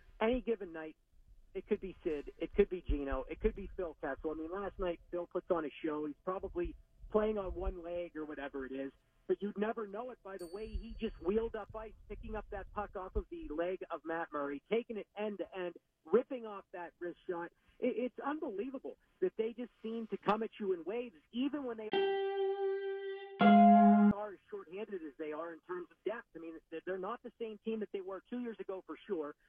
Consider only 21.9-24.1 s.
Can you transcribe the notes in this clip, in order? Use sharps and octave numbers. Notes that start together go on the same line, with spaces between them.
G4
G#3 F5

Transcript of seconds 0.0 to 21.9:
any given night, it could be Sid, it could be Gino, it could be Phil Kessel. I mean, last night Phil puts on a show. He's probably playing on one leg or whatever it is, but you'd never know it by the way he just wheeled up ice, picking up that puck off of the leg of Matt Murray, taking it end to end, ripping off that wrist shot. It's unbelievable that they just seem to come at you in waves, even when they